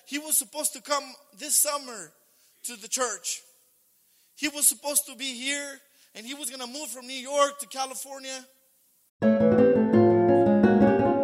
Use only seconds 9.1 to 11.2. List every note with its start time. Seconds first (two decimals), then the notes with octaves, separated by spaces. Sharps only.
9.22 A3 C#5
9.40 E3
9.52 F#4
9.58 C4 G4
9.75 A3
9.93 A2 F4
10.10 F3
10.28 C#4
10.46 G#3
10.63 A#3 F#4
10.80 C#4 F#4
10.87 G4
10.99 C#4
11.05 F4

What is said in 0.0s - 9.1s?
He was supposed to come this summer to the church. He was supposed to be here and he was going to move from New York to California